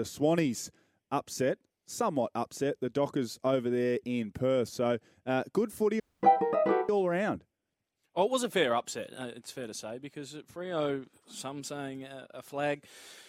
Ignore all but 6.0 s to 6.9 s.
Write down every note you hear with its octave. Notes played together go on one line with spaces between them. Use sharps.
B4 E5 G5
A#4
D#5 E5
F#4 G4 A4 B4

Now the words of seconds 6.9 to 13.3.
all around. Oh, it was a fair upset, uh, it's fair to say, because at Freo, some saying a, a flag